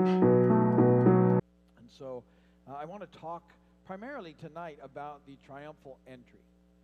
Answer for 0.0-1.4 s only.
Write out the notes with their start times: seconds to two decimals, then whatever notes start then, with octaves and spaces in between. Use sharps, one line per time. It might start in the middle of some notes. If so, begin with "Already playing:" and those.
Already playing: F#3
0.22 B2
0.50 A3
0.78 B2
1.06 F#3